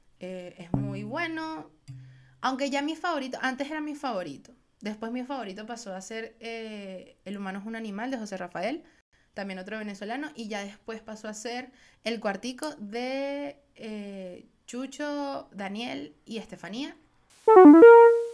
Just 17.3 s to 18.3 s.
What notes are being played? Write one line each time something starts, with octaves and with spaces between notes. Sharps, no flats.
A4
F#4
D4
E4
A#4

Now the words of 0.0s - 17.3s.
Eh, es muy bueno, aunque ya mi favorito, antes era mi favorito, Después mi favorito pasó a ser eh, El humano es un animal de José Rafael, también otro venezolano, y ya después pasó a ser El cuartico de eh, Chucho, Daniel y Estefanía,